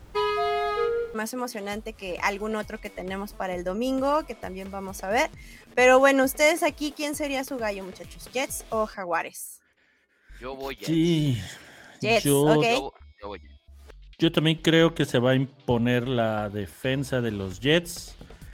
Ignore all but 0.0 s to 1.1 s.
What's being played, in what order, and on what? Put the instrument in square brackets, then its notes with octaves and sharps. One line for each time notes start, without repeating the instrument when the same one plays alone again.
[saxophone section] G#4 [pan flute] B5
[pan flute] F5
A#4